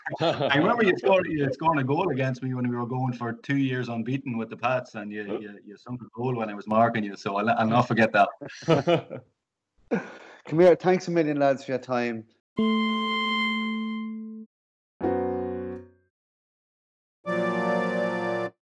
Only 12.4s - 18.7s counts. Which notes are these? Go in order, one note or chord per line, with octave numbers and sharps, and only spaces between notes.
A3 C6
F#2 B3 F#4 C5
A#2 F3 F#3 D5 D6